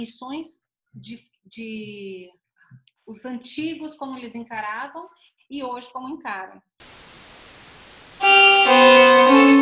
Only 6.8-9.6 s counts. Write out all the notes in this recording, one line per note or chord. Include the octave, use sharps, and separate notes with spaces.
G4 F6
B3 C5
C#4 A4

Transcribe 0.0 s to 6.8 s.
missões de, de os antigos como eles encaravam e hoje como encaram.